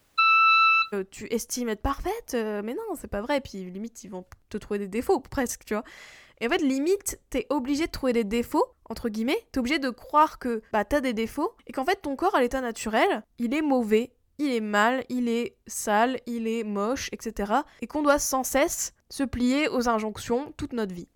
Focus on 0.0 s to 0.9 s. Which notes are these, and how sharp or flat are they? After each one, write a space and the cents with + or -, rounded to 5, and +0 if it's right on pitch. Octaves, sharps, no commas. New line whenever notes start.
E6 +5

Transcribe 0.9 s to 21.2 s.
Euh, Tu estimes être parfaite? Euh, Mais non, c'est pas vrai. Puis limite, ils vont te trouver des défauts, presque, tu vois. Et en fait, limite, t'es obligé de trouver des défauts, entre guillemets. T'es obligé de croire que bah t'as des défauts et qu'en fait ton corps à l'état naturel, il est mauvais, il est mal, il est sale, il est moche, etc. Et qu'on doit sans cesse se plier aux injonctions toute notre vie.